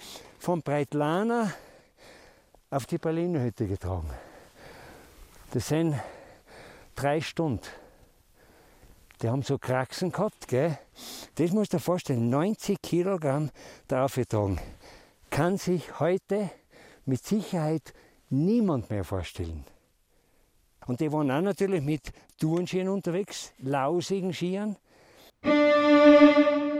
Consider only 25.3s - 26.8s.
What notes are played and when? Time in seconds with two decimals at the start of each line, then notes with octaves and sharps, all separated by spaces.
25.45 D4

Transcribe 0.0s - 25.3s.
von Breitlana auf die Berliner Hütte getragen. Das sind drei Stunden. Die haben so Kraxen gehabt, gell? Das musst du dir vorstellen, 90 Kilogramm drauf getragen. Kann sich heute mit Sicherheit niemand mehr vorstellen. Und die waren auch natürlich mit Tourenskiern unterwegs, lausigen Skiern,